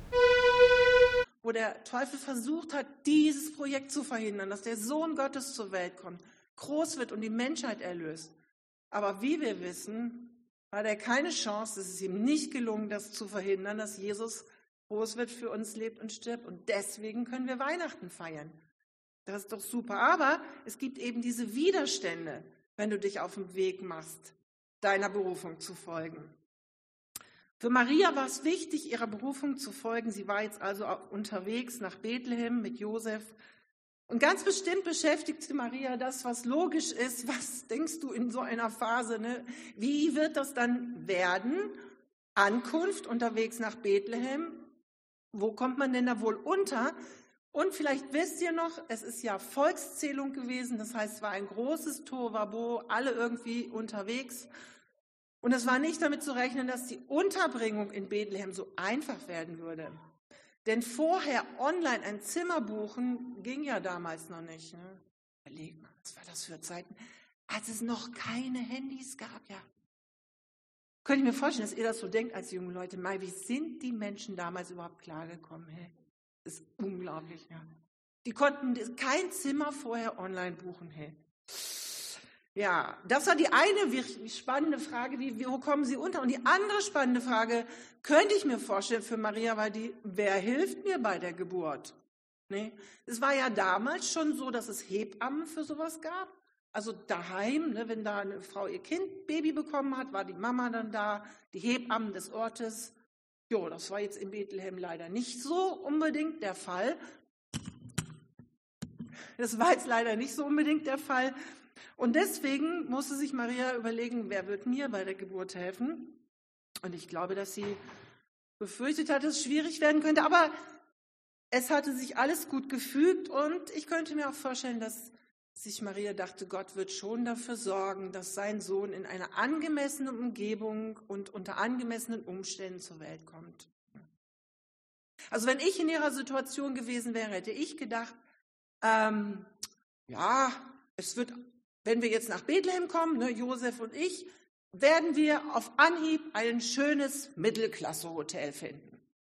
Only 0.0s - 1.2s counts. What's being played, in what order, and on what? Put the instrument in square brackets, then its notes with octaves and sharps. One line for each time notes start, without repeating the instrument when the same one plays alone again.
[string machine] B4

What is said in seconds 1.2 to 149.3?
wo der Teufel versucht hat, dieses Projekt zu verhindern, dass der Sohn Gottes zur Welt kommt, groß wird und die Menschheit erlöst. Aber wie wir wissen, hat er keine Chance, es ist ihm nicht gelungen, das zu verhindern, dass Jesus groß wird, für uns lebt und stirbt. Und deswegen können wir Weihnachten feiern. Das ist doch super. Aber es gibt eben diese Widerstände, wenn du dich auf den Weg machst, deiner Berufung zu folgen. Für Maria war es wichtig, ihrer Berufung zu folgen. Sie war jetzt also unterwegs nach Bethlehem mit Josef. Und ganz bestimmt beschäftigte Maria das, was logisch ist. Was denkst du in so einer Phase? Ne? Wie wird das dann werden? Ankunft unterwegs nach Bethlehem. Wo kommt man denn da wohl unter? Und vielleicht wisst ihr noch, es ist ja Volkszählung gewesen, das heißt, es war ein großes Tovabo, alle irgendwie unterwegs. Und es war nicht damit zu rechnen, dass die Unterbringung in Bethlehem so einfach werden würde. Denn vorher online ein Zimmer buchen ging ja damals noch nicht. Ne? Überleg was war das für Zeiten, als es noch keine Handys gab, ja. Könnte ich mir vorstellen, dass ihr das so denkt als junge Leute. Mai, wie sind die Menschen damals überhaupt klargekommen? Hey, ist unglaublich, ja. Die konnten kein Zimmer vorher online buchen. Hey. Ja, das war die eine spannende Frage, wie, wo kommen sie unter? Und die andere spannende Frage könnte ich mir vorstellen für Maria war die, wer hilft mir bei der Geburt? Nee. Es war ja damals schon so, dass es Hebammen für sowas gab. Also daheim, ne, wenn da eine Frau ihr Kind, Baby bekommen hat, war die Mama dann da, die Hebammen des Ortes. Jo, das war jetzt in Bethlehem leider nicht so unbedingt der Fall. Das war jetzt leider nicht so unbedingt der Fall. Und deswegen musste sich Maria überlegen, wer wird mir bei der Geburt helfen? Und ich glaube, dass sie befürchtet hat, dass es schwierig werden könnte. Aber es hatte sich alles gut gefügt und ich könnte mir auch vorstellen, dass sich Maria dachte, Gott wird schon dafür sorgen, dass sein Sohn in einer angemessenen Umgebung und unter angemessenen Umständen zur Welt kommt. Also wenn ich in ihrer Situation gewesen wäre, hätte ich gedacht, ähm, ja, es wird, wenn wir jetzt nach Bethlehem kommen, ne, Josef und ich, werden wir auf Anhieb ein schönes Mittelklasse-Hotel finden.